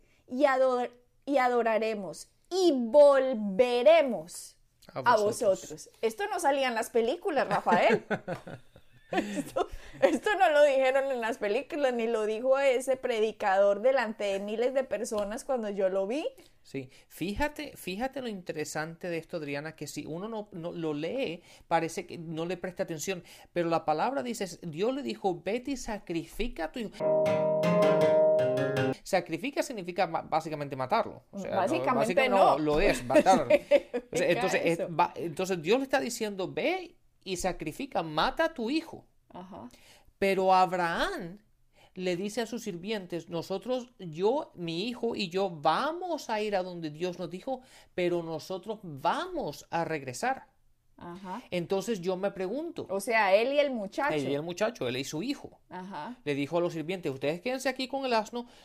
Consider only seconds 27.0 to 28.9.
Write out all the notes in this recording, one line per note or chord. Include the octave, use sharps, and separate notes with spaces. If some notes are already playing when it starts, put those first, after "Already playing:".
Already playing: D#3 G3 A#3 C4
D#3 G3
F3 G#3
D#3 G3
D#3
C3
C#3
C3